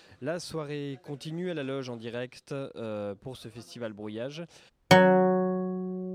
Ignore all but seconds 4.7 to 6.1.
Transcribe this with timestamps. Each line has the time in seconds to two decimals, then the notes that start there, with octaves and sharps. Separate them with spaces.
4.91 F#3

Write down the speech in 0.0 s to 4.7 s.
La soirée continue à la loge en direct euh, pour ce festival brouillage.